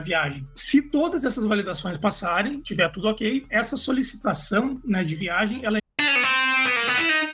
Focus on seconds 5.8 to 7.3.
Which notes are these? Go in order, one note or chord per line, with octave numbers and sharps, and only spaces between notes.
D4
C#4
B3
C4
B3
A#3
B3
E4
D#4